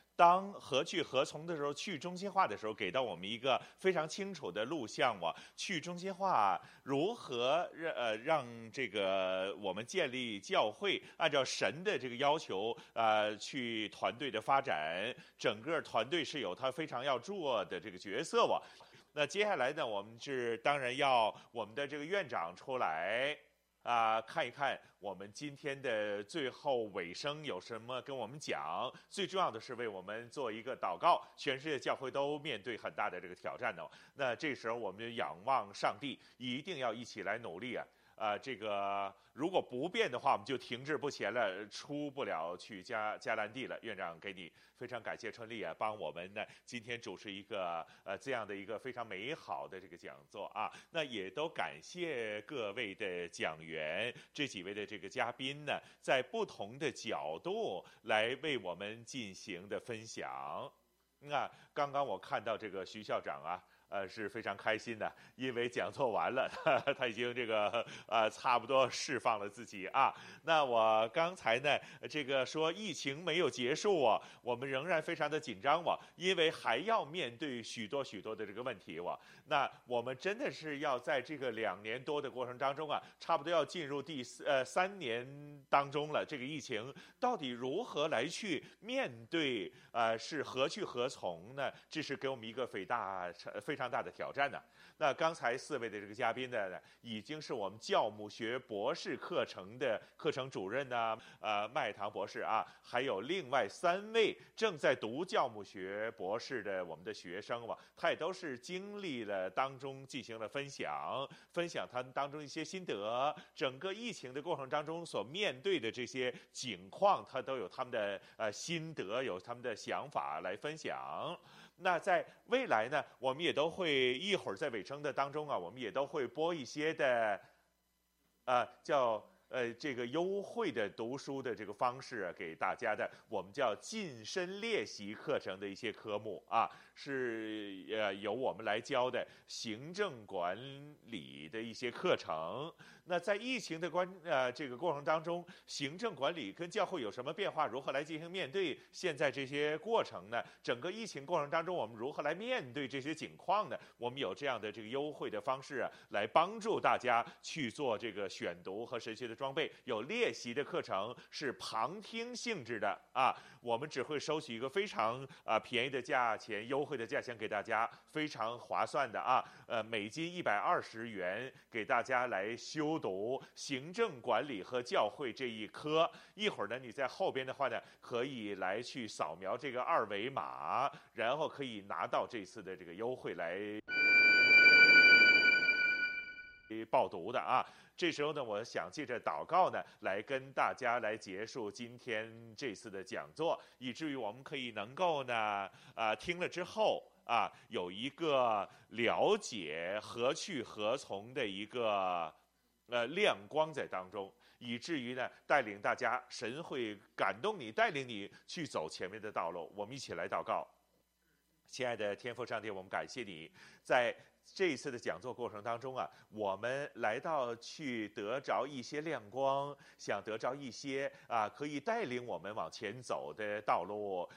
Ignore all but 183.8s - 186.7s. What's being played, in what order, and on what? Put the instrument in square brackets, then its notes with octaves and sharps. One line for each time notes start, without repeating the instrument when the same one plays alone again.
[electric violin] F#6 D7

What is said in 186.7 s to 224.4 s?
报读的啊。这时候呢，我想借着祷告呢，来跟大家来结束今天这次的讲座，以至于我们可以能够呢，啊、听了之后啊，有一个了解何去何从的一个呃亮光在当中，以至于呢，带领大家，神会感动你，带领你去走前面的道路。我们一起来祷告，亲爱的天父上帝，我们感谢你在。这一次的讲座过程当中啊，我们来到去得着一些亮光，想得着一些啊可以带领我们往前走的道路。